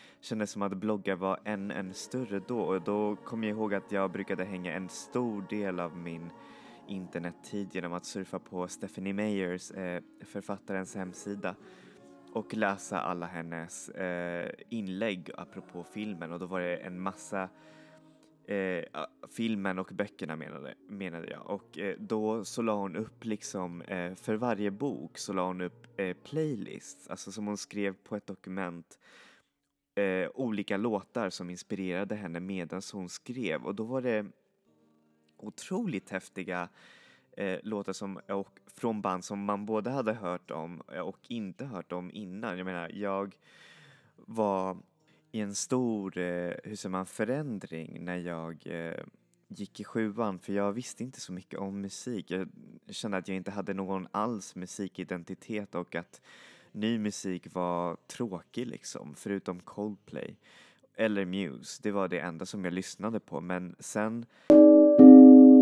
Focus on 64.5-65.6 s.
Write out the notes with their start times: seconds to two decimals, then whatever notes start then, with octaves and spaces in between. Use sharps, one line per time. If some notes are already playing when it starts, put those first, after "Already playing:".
Already playing: C4 D#4 G#4 D5
64.98 C4 D#4 G#4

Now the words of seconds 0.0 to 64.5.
kändes som att bloggar var än, än större då och då kommer jag ihåg att jag brukade hänga en stor del av min internettid genom att surfa på Stephanie Meyers, eh, författarens hemsida och läsa alla hennes eh, inlägg apropå filmen. Och då var det en massa eh, filmen och böckerna menade, menade jag. Och eh, då så la hon upp liksom eh, för varje bok så la hon upp eh, playlists, alltså som hon skrev på ett dokument eh, olika låtar som inspirerade henne medan hon skrev. Och då var det otroligt häftiga eh, låtar som, och, från band som man både hade hört om eh, och inte hört om innan. Jag menar, jag var i en stor, eh, hur säger man, förändring när jag eh, gick i sjuan för jag visste inte så mycket om musik. Jag kände att jag inte hade någon alls musikidentitet och att ny musik var tråkig liksom, förutom Coldplay eller Muse. Det var det enda som jag lyssnade på men sen